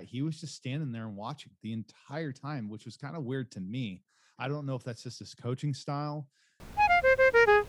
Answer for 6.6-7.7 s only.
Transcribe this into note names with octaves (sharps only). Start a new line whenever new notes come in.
G#5
F5
C5
C5
A#4
G#4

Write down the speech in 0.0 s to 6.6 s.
He was just standing there and watching the entire time, which was kind of weird to me. I don't know if that's just his coaching style